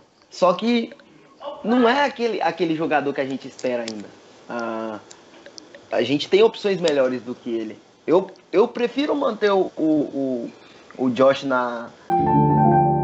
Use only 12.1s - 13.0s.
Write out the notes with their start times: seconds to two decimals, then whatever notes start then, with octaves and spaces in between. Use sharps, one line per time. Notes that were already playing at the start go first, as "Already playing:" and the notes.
Already playing: F3 G5
12.19 D2
12.26 A5
12.34 D3
12.50 D2 A5
12.57 G5
12.64 F3 F5
12.71 G5